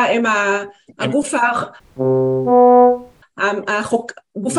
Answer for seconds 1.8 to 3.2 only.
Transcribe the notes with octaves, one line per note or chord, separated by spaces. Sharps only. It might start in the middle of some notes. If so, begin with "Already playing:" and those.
C3
B3